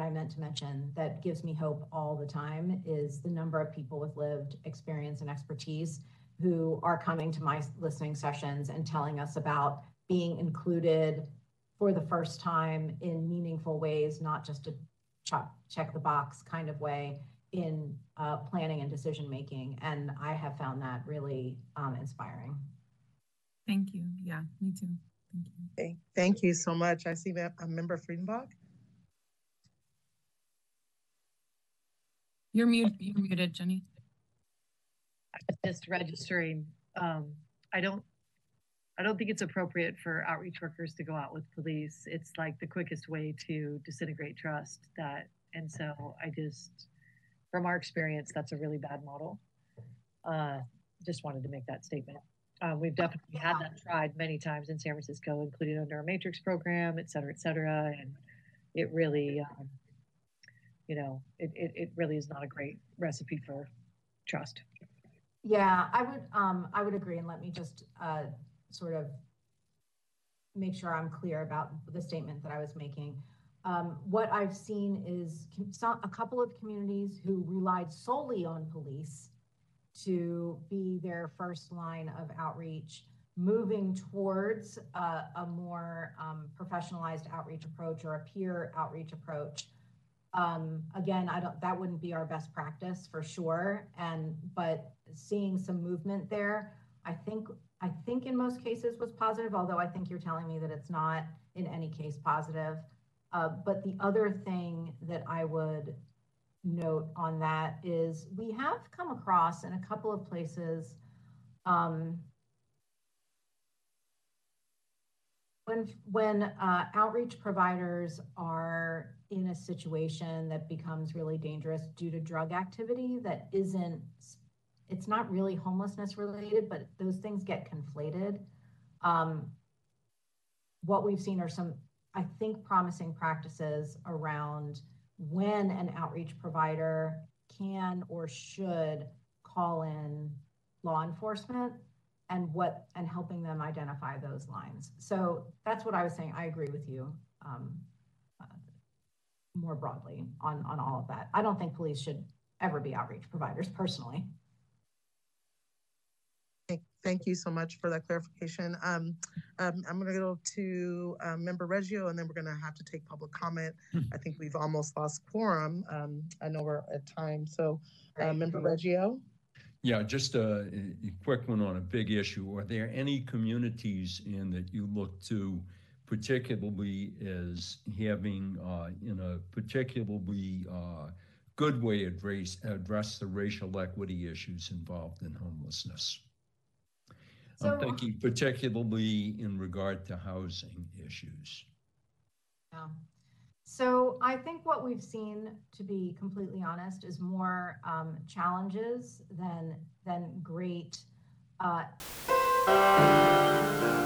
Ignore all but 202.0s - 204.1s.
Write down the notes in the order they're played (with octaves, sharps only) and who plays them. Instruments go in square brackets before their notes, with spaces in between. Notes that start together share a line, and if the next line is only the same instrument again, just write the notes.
[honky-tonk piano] B4 C5
[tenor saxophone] G3 [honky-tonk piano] C5 E5
[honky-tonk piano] D3 F3 G#3
[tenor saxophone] A#2